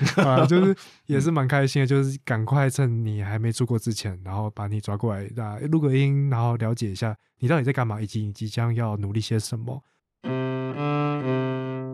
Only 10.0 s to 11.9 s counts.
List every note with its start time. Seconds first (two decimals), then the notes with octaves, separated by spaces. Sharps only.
10.24 C3
10.75 D3
11.24 C3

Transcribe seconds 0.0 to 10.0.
啊，就是也是蛮开心的，就是赶快趁你还没出国之前，然后把你抓过来，那，录个音，然后了解一下。你到底在干嘛？以及你即将要努力些什么？